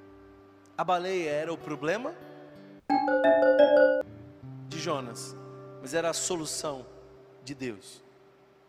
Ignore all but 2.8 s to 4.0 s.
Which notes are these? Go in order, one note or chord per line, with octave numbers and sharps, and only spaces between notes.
D4 G5
C5
D4 E5
C5
D4 D5
C5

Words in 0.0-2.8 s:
A baleia era o problema